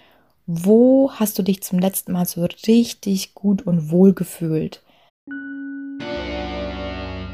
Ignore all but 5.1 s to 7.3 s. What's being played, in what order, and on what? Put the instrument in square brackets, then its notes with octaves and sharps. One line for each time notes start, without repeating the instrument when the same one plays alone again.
[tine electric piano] C#4 F#6
[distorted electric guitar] F#2 F#5 [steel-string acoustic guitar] A#2 D4
[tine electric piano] C2 C5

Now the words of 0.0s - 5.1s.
wo hast du dich zum letzten Mal so richtig gut und wohl gefühlt?